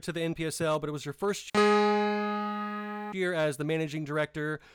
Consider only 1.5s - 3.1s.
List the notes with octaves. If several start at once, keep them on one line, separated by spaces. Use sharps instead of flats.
G#3 G#4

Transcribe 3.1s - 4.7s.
year as the managing director.